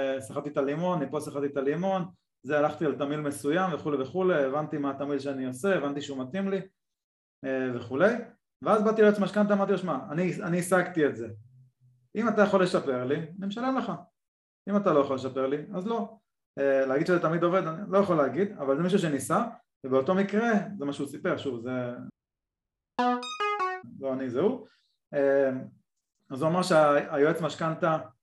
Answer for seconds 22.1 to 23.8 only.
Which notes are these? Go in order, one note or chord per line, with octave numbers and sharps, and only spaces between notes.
B3
D#6
G#4
F#4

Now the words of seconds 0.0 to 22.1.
סחטתי את הלימון, מפה סחטתי את הלימון, זה הלכתי על תמיל מסוים וכולי וכולי, הבנתי מה התמיל שאני עושה, הבנתי שהוא מתאים לי וכולי ואז באתי ליועץ משכנתה, אמרתי לו, שמע, אני, אני השגתי את זה. אם אתה יכול לשפר לי, אני משלם לך. אם אתה לא יכול לשפר לי, אז לא. אה, להגיד שזה תמיד עובד, אני לא יכול להגיד, אבל זה מישהו שניסה, ובאותו מקרה, זה מה שהוא סיפר, שוב, זה